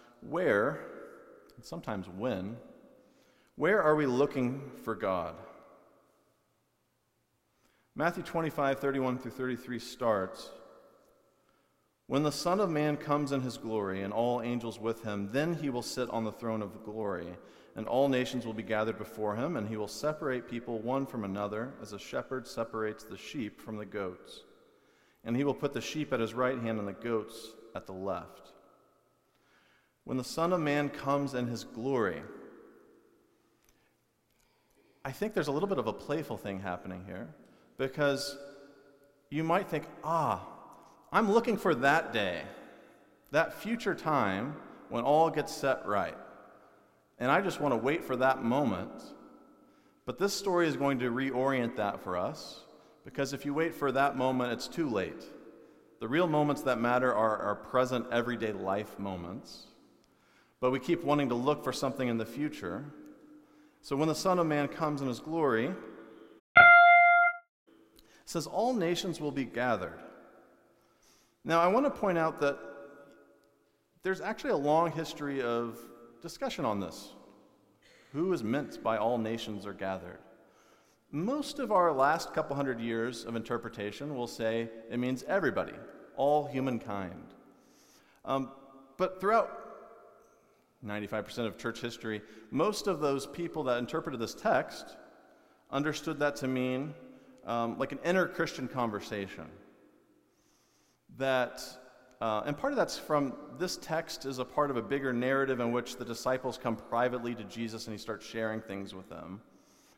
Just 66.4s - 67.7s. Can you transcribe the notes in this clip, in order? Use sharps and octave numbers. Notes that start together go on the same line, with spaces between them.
F5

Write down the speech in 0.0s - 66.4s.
where, and sometimes when, where are we looking for God? Matthew 25, 31 through 33 starts When the Son of Man comes in his glory, and all angels with him, then he will sit on the throne of glory, and all nations will be gathered before him, and he will separate people one from another, as a shepherd separates the sheep from the goats. And he will put the sheep at his right hand and the goats at the left. When the Son of Man comes in his glory, I think there's a little bit of a playful thing happening here because you might think, ah, I'm looking for that day, that future time when all gets set right. And I just want to wait for that moment. But this story is going to reorient that for us because if you wait for that moment, it's too late. The real moments that matter are our present everyday life moments but we keep wanting to look for something in the future. So when the Son of Man comes in his glory,